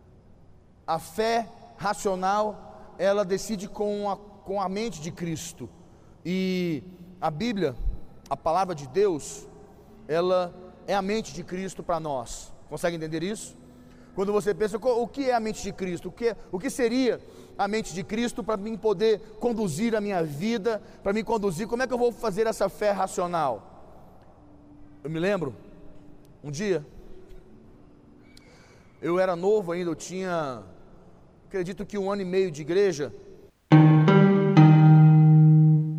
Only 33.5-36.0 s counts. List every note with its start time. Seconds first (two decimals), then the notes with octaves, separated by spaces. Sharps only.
33.72 D#3
34.08 G3
34.57 D#3